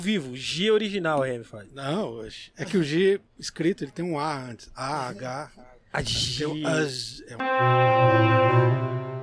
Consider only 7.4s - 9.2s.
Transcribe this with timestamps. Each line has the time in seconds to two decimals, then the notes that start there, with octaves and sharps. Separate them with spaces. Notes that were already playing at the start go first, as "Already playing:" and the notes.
Already playing: C4
7.60 B2
7.87 A#2
8.02 A#2
8.07 A2
8.28 A#2
8.48 B2
8.69 C3